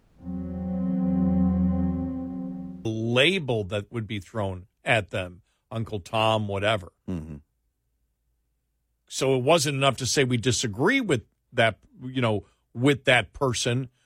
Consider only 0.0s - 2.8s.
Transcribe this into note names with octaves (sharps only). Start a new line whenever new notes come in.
E2 F#3 C4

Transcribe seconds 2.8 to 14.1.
label that would be thrown at them, Uncle Tom, whatever. Mm-hmm. So it wasn't enough to say we disagree with that, you know, with that person